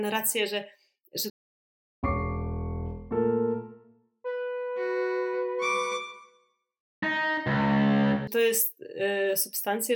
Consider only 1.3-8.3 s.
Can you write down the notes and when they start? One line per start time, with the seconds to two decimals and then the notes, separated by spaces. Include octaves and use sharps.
2.03 E1 C#5 C#6 D6 C7
3.11 A#2 A3 A4 A#4
4.24 B4
4.77 F#4
5.60 C#6 D6
7.03 D#4
7.47 C#2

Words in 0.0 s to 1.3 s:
narracja, że że